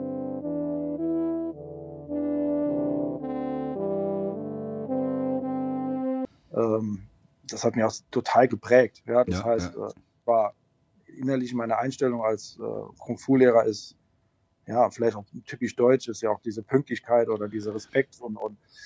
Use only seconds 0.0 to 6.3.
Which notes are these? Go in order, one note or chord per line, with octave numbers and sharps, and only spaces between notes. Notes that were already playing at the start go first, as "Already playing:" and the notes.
Already playing: G2 D3 C4
E2 E3 D4
E2 E3 E4
E2 D3
E2 E3 D4
D2 C3 E3
D2 D3 C4
G2 E3 G3
G2 D3 A3
G2 D3 C4
G2 D3 C4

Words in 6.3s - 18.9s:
ähm, das hat mich auch total geprägt. Ja, das ja, heißt, ja. Äh, war innerlich meine Einstellung als äh, Kung Fu Lehrer ist ja vielleicht auch typisch deutsch ist ja auch diese Pünktlichkeit oder dieser Respekt und, und